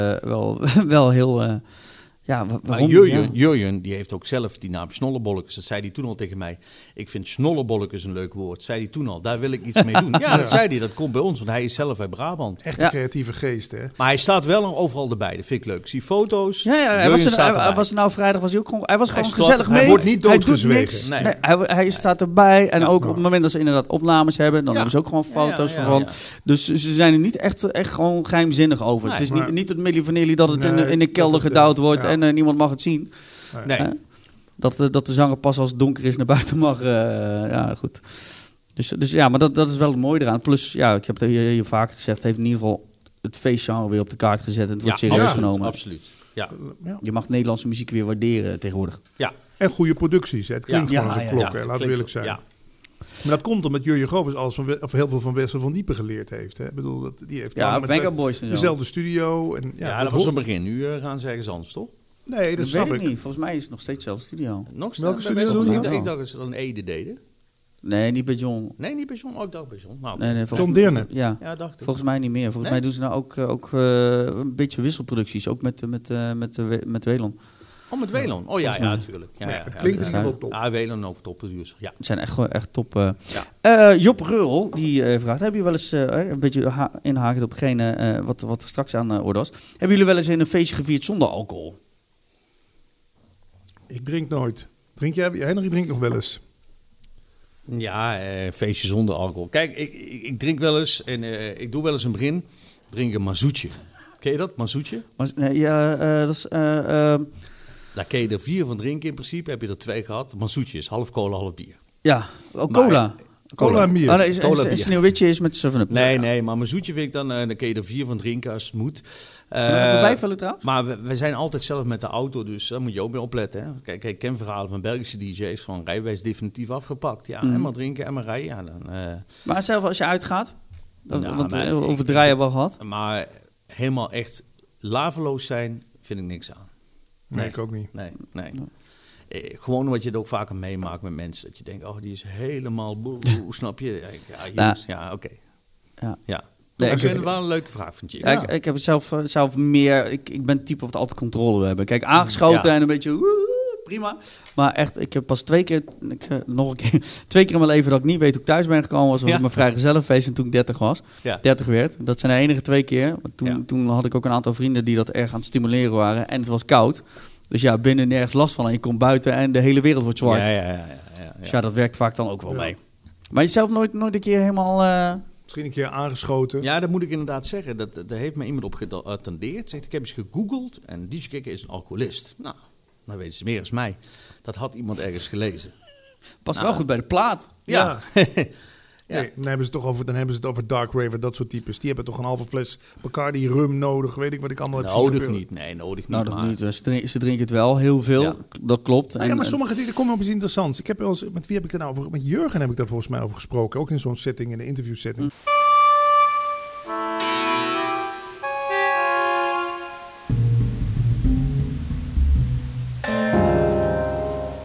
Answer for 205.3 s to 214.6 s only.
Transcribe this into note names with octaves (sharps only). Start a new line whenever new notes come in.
D5
A3 E4
F#4 B5
G4
C#5 G#5
G4
F4
A#2
G3
G#2
A#2
D#4
C4
C#3
D#2
E2
C#2
B2
A3 C4 D#4 A6
C#2 G2 D#3 F4 G#4 G#5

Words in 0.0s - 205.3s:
wel, wel heel... eh, ja, wa- Maar waarom? Jurjen, ja. Jurjen, die heeft ook zelf die naam Snollebolletjes. Dat zei hij toen al tegen mij. Ik vind Snollebolletjes een leuk woord. Zei hij toen al. Daar wil ik iets mee doen. Ja, dat zei hij. Dat komt bij ons, want hij is zelf uit Brabant. Echt Ja. een creatieve geest, hè? Maar hij staat wel overal erbij. Dat vind ik leuk. Ik zie foto's. Ja, ja hij, was er, hij, hij was er nou vrijdag was hij ook gewoon, hij was Hij gewoon staat- gezellig hij mee. wordt niet Hij doet doodgezwegen. niks. Nee. Nee, hij, hij staat erbij en Ja. ook op het moment dat ze inderdaad opnames hebben, dan Ja. hebben ze ook gewoon Ja, ja, foto's ja, van. ja. Dus ze zijn er niet echt, echt gewoon geheimzinnig over. Nee, het is maar- niet, niet het Milli Vanilli dat het in, de- Nee, in de kelder gedouwd wordt en eh, niemand mag het zien. Nee. Dat, de- dat de zanger pas als het donker is naar buiten mag. eh, ja, goed. Dus, dus ja, maar dat, dat is wel het mooie eraan. Plus, ja, ik heb het hier, hier vaker gezegd, het heeft in ieder geval het feestgenre weer op de kaart gezet en het wordt serieus absoluut, genomen. Absoluut. Ja. Ja. Je mag Nederlandse muziek weer waarderen tegenwoordig. Ja. En goede producties. Hè? Het klinkt Ja. gewoon als Ja, een ja, laten we klinkt- eerlijk zijn. Ja. Maar dat komt omdat Jurjen Govers alles van, of heel veel van Wessel van Diepen geleerd heeft. Hè? Ik bedoel, dat, die heeft Ja, met Wes- Boys en zo. dezelfde studio. En, ja, Ja, dat dat was hoort- het begin. Nu eh, gaan ze ergens anders, toch? Nee, dat, Dat, snap weet ik niet. Volgens mij is het nog steeds dezelfde studio. Nog Welke studio ik, ze dacht- dan? ik dacht dat ze dan Ede deden. Nee, niet bij John. Nee, niet bij John. Oh, ik dacht bij John. Nou, Nee, nee, volgens, John Deerne. Ja, Ja, dacht ik. volgens mij niet meer. Volgens Nee? mij doen ze nou ook, eh, ook eh, een beetje wisselproducties. Ook met, eh, met, eh, met, met Welon. Oh, met Welon. Oh ja, ja, natuurlijk. Ja, Ja, ja, het ja, klinkt in ja. top. Ja, Welon ook topproducer. Ja. Het zijn echt, gewoon echt top. eh. Ja. Eh, Job Reul, die eh, vraagt... Heb je wel eens, eh, een beetje ha- inhakend op hetgene eh, wat, wat er straks aan de orde was... Hebben jullie wel eens in een feestje gevierd zonder alcohol? Ik drink nooit. Drink jij? Henry drinkt nog wel eens. Ja, eh, feestje zonder alcohol. Kijk, ik, ik, ik drink wel eens en eh, ik doe wel eens een begin. Drink een mazoetje. Ken je dat, mazoetje? Maar, nee, ja, eh, dat is... eh, eh, Daar kun je er vier van drinken in principe. Heb je er twee gehad. Mazoetje is half cola, half bier. ja, oh, cola. Cola en bier. Oh, nee, is- Cola is- bier. een sneeuwwitje is met 7-up. Nee, nee, maar mazoetje vind ik dan... eh, dan kun je er vier van drinken als het moet. Even Eh, bijvullen trouwens? Maar we, we zijn altijd zelf met de auto, dus daar moet je ook mee opletten. Hè? Kijk, kijk, ik ken verhalen van Belgische DJ's, gewoon rijbewijs definitief afgepakt. Ja, Mhm. en maar drinken en maar rijden. Ja, dan, eh, Maar zelf als je uitgaat... Ja, want maar ik- over draaien hebben we al gehad. maar helemaal echt laveloos zijn, vind ik niks aan. Nee, Nee. ik ook niet. Nee, nee. Eh, gewoon wat je het ook vaker meemaakt met mensen. Dat je denkt, oh, die is helemaal boe, snap je? Ja, Ja, oké. Ja. Ja. Nee, ik vind het wel een leuke vraag van je. Ja, Ik, ik heb het zelf, eh, zelf meer... Ik, ik ben het type wat altijd controle wil hebben. Kijk, aangeschoten en een beetje... woe, prima. Maar echt, ik heb pas twee keer, ik zeg nog een keer, twee keer in mijn leven dat ik niet weet hoe ik thuis ben gekomen was, was op mijn vrijgezellenfeest en toen ik 30 was. Ja. 30 werd. Dat zijn de enige twee keer. Toen, toen had ik ook een aantal vrienden die dat erg aan het stimuleren waren. En het was koud. Dus ja, binnen nergens last van. En je komt buiten en de hele wereld wordt zwart. Ja, ja, ja, ja, ja, Dus ja. dat werkt vaak dan ook wel Ja. mee. Maar jezelf nooit, nooit een keer helemaal... eh, Misschien een keer aangeschoten. Ja, dat moet ik inderdaad zeggen. Dat, daar heeft me iemand op geattendeerd. Zegt, ik heb eens gegoogeld en DJ Kikker is een alcoholist. Nou, dan weten ze meer als mij. Dat had iemand ergens gelezen. past Nou. wel goed bij de plaat. Ja. Ja. Nee, dan, hebben ze het toch over, dan hebben ze het over Dark Raver, dat soort types. Die hebben toch een halve fles Bacardi rum nodig. Weet ik wat ik allemaal heb Nodig gebeuren. niet. Nee, nodig niet. Nou, dat maar- niet. Ze, drinken, het wel heel veel. Ja. Dat klopt. Nou ja, maar sommige dingen komen op iets interessants. Ik heb wel eens, met wie heb ik daar nou over? Met Jurgen heb ik daar volgens mij over gesproken. Ook in zo'n setting, in een interview setting.